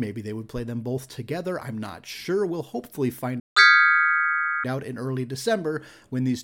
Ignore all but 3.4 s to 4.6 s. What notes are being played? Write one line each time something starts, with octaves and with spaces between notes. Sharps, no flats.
D#6 F6 G6 G#6 B6 C#7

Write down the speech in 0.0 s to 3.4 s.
Maybe they would play them both together. I'm not sure. We'll hopefully find